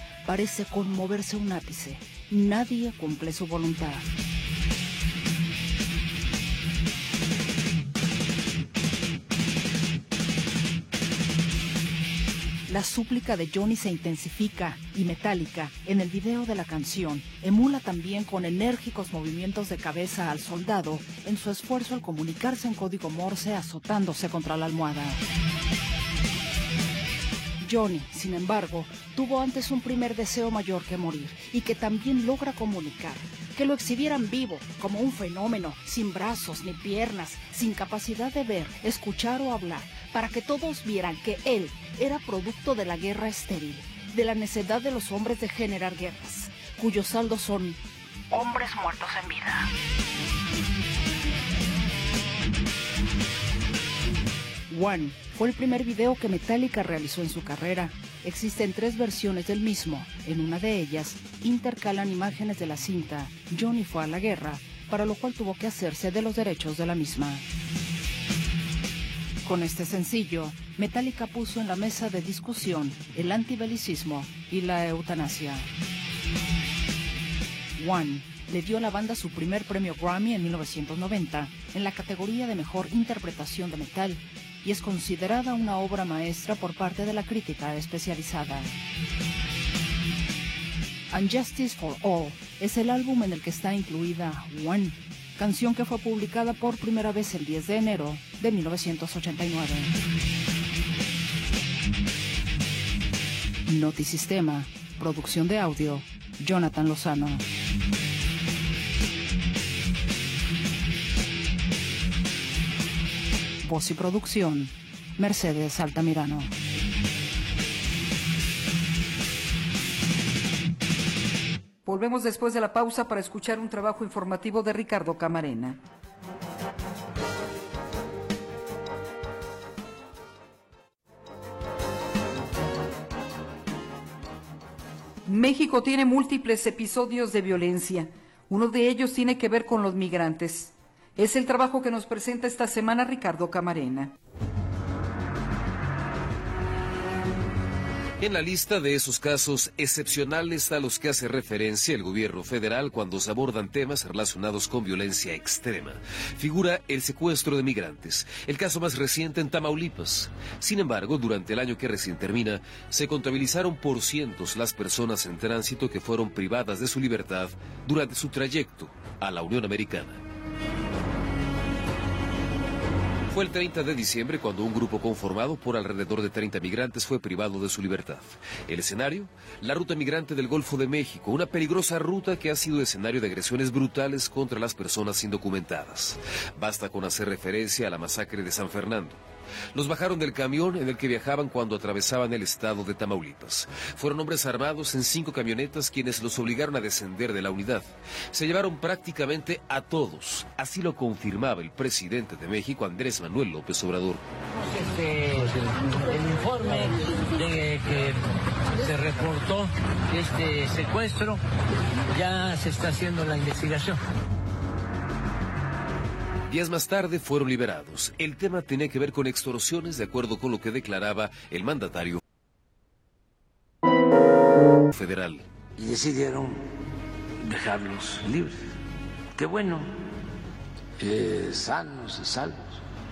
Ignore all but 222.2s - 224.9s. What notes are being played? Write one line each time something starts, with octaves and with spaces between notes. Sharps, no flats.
E3 B3 C4 B5
C#3 A#4
D3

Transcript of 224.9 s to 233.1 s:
federal. Y decidieron dejarlos libres. Qué bueno, sanos y salvos.